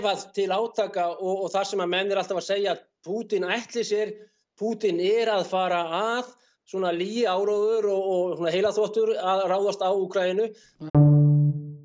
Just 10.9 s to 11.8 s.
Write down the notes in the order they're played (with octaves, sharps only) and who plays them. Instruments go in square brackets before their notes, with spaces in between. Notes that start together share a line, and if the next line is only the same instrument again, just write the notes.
[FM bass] D3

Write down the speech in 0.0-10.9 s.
ef að til átaka og, og þar sem að menn er alltaf að segja að Putin ætli sér Putin er að fara að svona lí áróður og, og heila þóttur að ráðast á Úkræninu ja.